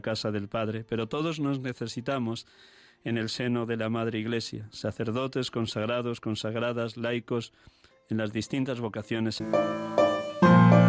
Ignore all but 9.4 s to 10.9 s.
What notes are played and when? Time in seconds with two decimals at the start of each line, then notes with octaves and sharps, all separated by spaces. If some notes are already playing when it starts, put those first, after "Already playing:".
Already playing: A2 E3
9.53 D5
9.98 D5
10.42 A#2 F3 C5
10.72 D5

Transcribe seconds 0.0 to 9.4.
casa del Padre, pero todos nos necesitamos en el seno de la Madre Iglesia, sacerdotes, consagrados, consagradas, laicos, en las distintas vocaciones